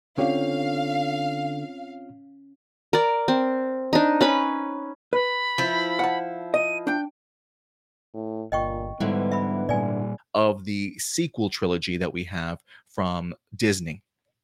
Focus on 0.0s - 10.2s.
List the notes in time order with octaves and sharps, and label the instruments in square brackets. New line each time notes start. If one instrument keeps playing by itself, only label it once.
[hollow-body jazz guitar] D3 G4 [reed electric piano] C4 F4 C#5 [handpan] C#4 [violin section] F5
[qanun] A#4 D5
C4
D4 D#4
C#4 B4 B5
[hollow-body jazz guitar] B4 [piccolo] B5
[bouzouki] F3 E4
[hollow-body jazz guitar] F#5 A5
[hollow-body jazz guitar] D#5 [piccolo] D#7
[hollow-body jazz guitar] D4 G5 [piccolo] G6
[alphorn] A2
[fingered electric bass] G1 [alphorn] A#2 [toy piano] D#5 G5 C#6
[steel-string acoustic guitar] G#2 D3 E3 [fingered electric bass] G3 [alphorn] B3
[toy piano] E5 B5
[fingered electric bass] A#2 G3 [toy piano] D5 G#5